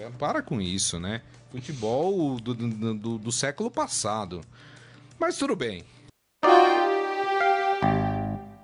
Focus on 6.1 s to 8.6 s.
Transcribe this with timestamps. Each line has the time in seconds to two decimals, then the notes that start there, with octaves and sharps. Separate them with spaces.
6.43 D#4 F4 F#4 D5 G5
6.76 G4
7.41 F5
7.82 G#1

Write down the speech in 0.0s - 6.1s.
Para com isso, né? Futebol do, do, do, do século passado. Mas tudo bem,